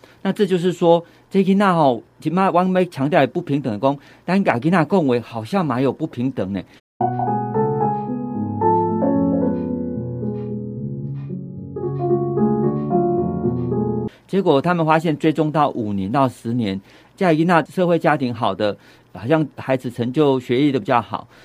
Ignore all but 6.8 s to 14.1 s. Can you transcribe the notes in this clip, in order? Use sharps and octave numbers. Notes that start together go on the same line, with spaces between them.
B2 F#4 F#5
F#5
G#3 G#4 G#5
C#2 A4 A5
G#3 G#4 G#5
B3
G#2
F3 A4 A5
A3
C#4 C#5
F2
C#5
G#3 B3 B4
B3
B2
B2 G#3 G#4
G#3
C#2
C#3
F#3
F#2
G#4
C#3 F#4
F4
G#3 F#4
D2 G#3 G#4
D3 F#4
F#3 F4
F2 F#4
B2 F#4
G#3 A3 G#4